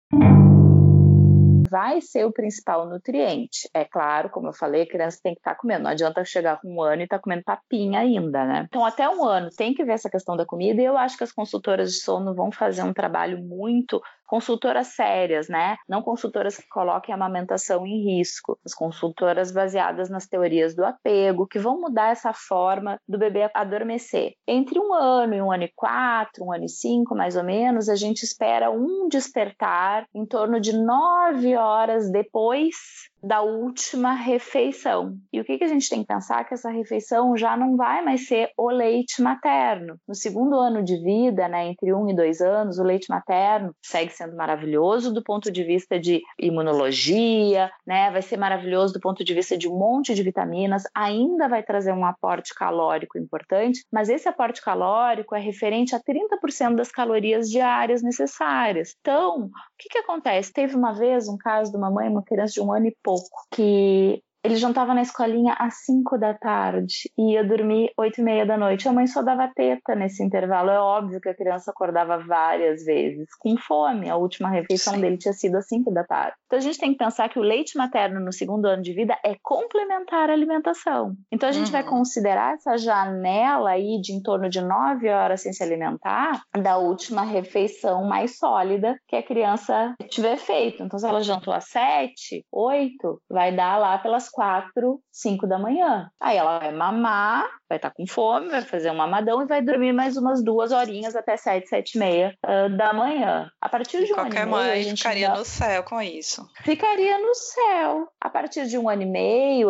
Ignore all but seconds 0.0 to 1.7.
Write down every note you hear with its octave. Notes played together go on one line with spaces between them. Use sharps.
D4
G2 D3 C4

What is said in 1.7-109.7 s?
vai ser o principal nutriente. É claro, como eu falei, a criança tem que estar tá comendo. Não adianta chegar com um ano e estar tá comendo papinha ainda, né? Então, até um ano tem que ver essa questão da comida e eu acho que as consultoras de sono vão fazer um trabalho muito consultoras sérias, né? Não consultoras que coloquem a amamentação em risco, as consultoras baseadas nas teorias do apego, que vão mudar essa forma do bebê adormecer. Entre um ano e um ano e quatro, um ano e cinco, mais ou menos, a gente espera um despertar em torno de nove horas depois da última refeição. E o que, que a gente tem que pensar? Que essa refeição já não vai mais ser o leite materno. No segundo ano de vida, né, entre um e dois anos, o leite materno segue sendo maravilhoso do ponto de vista de imunologia, né? Vai ser maravilhoso do ponto de vista de um monte de vitaminas, ainda vai trazer um aporte calórico importante, mas esse aporte calórico é referente a 30% das calorias diárias necessárias. Então, o que, que acontece? Teve uma vez um caso de uma mãe, uma criança de um ano e pouco, que ele jantava na escolinha às 5 da tarde e ia dormir 8 e meia da noite. A mãe só dava teta nesse intervalo. É óbvio que a criança acordava várias vezes, com fome. A última refeição Sim. dele tinha sido às 5 da tarde. Então a gente tem que pensar que o leite materno no segundo ano de vida é complementar a alimentação. Então a gente uhum. vai considerar essa janela aí de em torno de 9 horas sem se alimentar da última refeição mais sólida que a criança tiver feito. Então se ela jantou às 7, 8, vai dar lá pelas quatro, cinco da manhã. Aí ela vai mamar, vai estar tá com fome, vai fazer um mamadão e vai dormir mais umas duas horinhas até sete, sete e meia uh, da manhã. A partir de um Qualquer ano e meio. a gente ficaria no céu com isso. Ficaria no céu. A partir de um ano e meio,